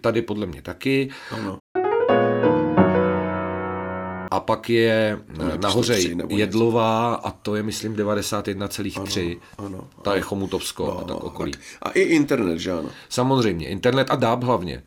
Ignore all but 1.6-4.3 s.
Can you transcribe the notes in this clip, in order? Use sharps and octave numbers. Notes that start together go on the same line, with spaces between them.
F#4
G#4
A#4
B4
A#2 G#3 B3 C#5
F2 D#3 A#3 B4
F#2 D#3 F#3 C#5
B4